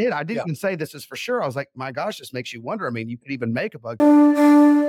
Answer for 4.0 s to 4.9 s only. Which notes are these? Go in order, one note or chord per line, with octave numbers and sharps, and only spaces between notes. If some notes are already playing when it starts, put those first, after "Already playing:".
Already playing: D4 D5
D4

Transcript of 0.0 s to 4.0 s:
did. I didn't Yeah. even say this is for sure. I was like, my gosh, this makes you wonder. I mean, you could even make a bug.